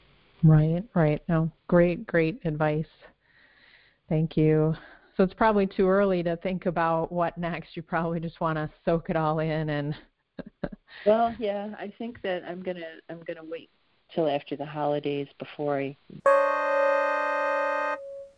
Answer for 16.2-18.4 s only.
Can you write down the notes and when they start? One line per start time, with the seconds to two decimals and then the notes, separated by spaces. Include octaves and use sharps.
16.26 D4 C5 C#5 D#5